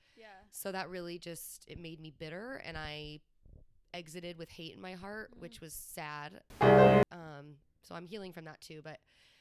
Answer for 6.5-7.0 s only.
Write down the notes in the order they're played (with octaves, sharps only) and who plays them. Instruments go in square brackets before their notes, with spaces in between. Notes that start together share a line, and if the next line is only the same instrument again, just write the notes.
[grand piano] C2 G#4
C5
G#3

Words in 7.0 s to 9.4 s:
Um so I'm healing from that too, but